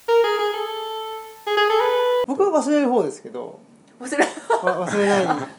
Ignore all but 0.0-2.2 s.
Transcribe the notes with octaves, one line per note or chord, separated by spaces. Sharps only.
A#4
G#4
G#4
A4
G#4
G#4
A4
B4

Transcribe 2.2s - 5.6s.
僕は忘れる方ですけど忘れわ忘れない。